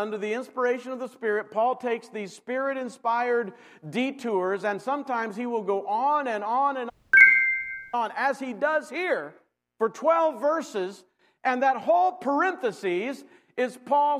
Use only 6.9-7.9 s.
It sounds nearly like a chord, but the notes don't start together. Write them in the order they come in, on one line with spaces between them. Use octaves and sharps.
G6 C#7 C7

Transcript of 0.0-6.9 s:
under the inspiration of the Spirit, Paul takes these spirit inspired detours, and sometimes he will go on and on and